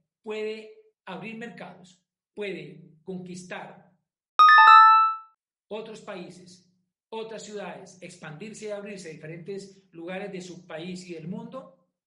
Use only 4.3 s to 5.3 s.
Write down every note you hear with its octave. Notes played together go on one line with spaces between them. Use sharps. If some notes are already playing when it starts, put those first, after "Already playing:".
D#6
A6
A5
E6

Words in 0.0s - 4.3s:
puede abrir mercados, puede conquistar